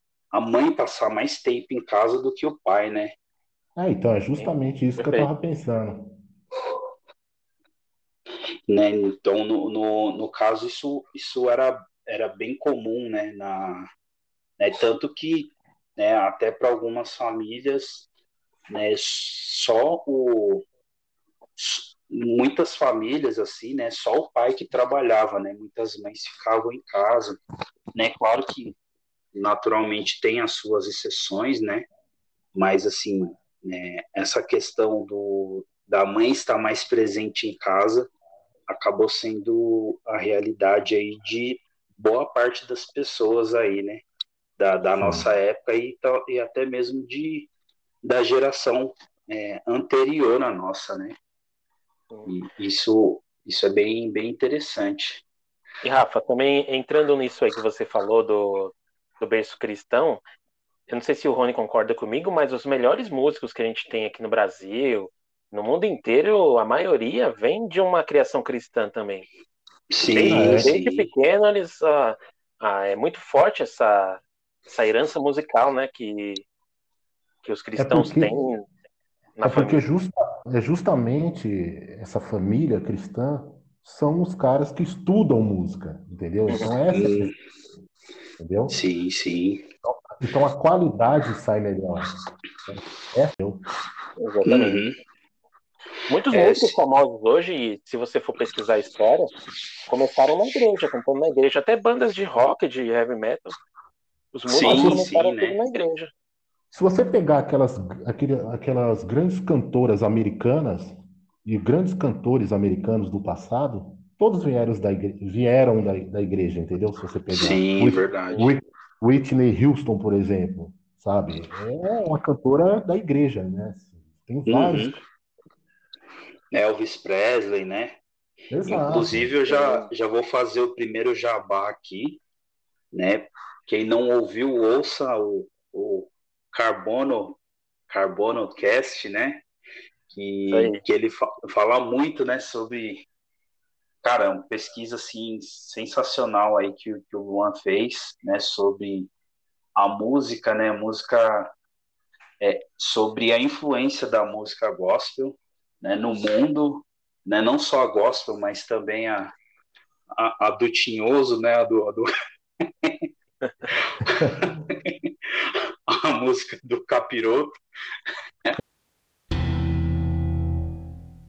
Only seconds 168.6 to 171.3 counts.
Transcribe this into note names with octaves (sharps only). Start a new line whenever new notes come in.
E1 E2 C3 E3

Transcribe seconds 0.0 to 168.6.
a mãe passar mais tempo em casa do que o pai, né? Ah, então é justamente isso que eu estava pensando. Né? Então, no, no, no caso, isso, isso era, era bem comum, né? Na, né? Tanto que, né, até para algumas famílias, né, só o muitas famílias assim, né, só o pai que trabalhava, né, muitas mães ficavam em casa, né, claro que naturalmente tem as suas exceções, né, mas assim, né, essa questão do da mãe estar mais presente em casa acabou sendo a realidade aí de boa parte das pessoas aí, né, da, da nossa época e, e até mesmo de da geração é, anterior à nossa, né, e isso, isso é bem, bem interessante. E Rafa, também entrando nisso aí que você falou do, do berço cristão, eu não sei se o Rony concorda comigo, mas os melhores músicos que a gente tem aqui no Brasil, no mundo inteiro, a maioria vem de uma criação cristã também. Sim, desde, desde pequeno eles ah, ah, é muito forte essa, essa herança musical, né, que, que os cristãos é porque, têm na é porque justa, é justamente essa família cristã são os caras que estudam música, entendeu? Então é essa entendeu? Sim, sim. Então, então, a qualidade sai melhor. É, Exatamente. Uhum. Muitos é, músicos se... famosos hoje, se você for pesquisar a história, começaram na igreja, cantando na igreja. Até bandas de rock, de heavy metal. Os músicos sim, começaram sim, tudo né? na igreja. Se você pegar aquelas, aquele, aquelas grandes cantoras americanas e grandes cantores americanos do passado, todos vieram da igreja, vieram da, da igreja, entendeu? Se você pegar Sim, Whit, verdade. Whitney Houston, por exemplo, sabe? É uma cantora da igreja, né? Tem vários. Uhum. Elvis Presley, né? Exato. Inclusive, eu já, já vou fazer o primeiro jabá aqui, né? Quem não ouviu, ouça o, o Carbono, Carbono Cast, né? Que, que ele fa fala muito, né, sobre cara, uma pesquisa assim sensacional aí que, que o Luan fez, né, sobre a música, né, música é, sobre a influência da música gospel, né, no mundo, né, não só a gospel, mas também a, a, a do tinhoso, né, a do, a do... a música do capiroto.